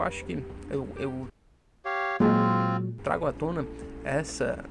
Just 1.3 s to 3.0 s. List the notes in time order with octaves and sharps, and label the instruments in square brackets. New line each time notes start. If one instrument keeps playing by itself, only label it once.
[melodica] G4 C#5 F5
[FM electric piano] A#2 [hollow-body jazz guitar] F#3 [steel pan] G#3 [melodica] C4 F4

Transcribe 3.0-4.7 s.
trago à tona essa